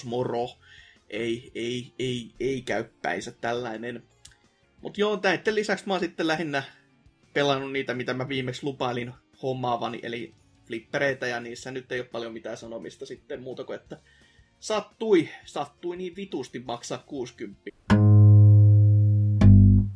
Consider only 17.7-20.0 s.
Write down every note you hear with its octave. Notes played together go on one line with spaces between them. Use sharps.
G#2
G1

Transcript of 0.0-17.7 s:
moro. Ei, ei, ei, ei käy päinsä tällainen. Mutta joo, näiden lisäksi mä oon sitten lähinnä pelannut niitä, mitä mä viimeksi lupailin hommaavani, eli flippereitä, ja niissä nyt ei ole paljon mitään sanomista sitten muuta kuin, että sattui, sattui niin vitusti maksaa 60